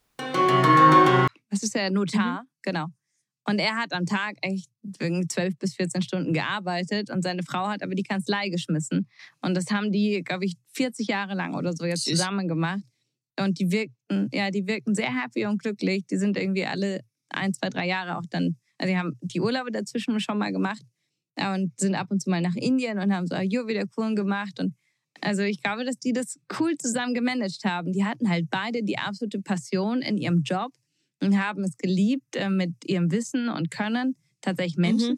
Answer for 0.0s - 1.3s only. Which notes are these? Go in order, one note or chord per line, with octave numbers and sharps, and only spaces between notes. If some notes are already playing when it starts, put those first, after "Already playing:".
C4
F#3
C3
D#3
C4
F#3
C3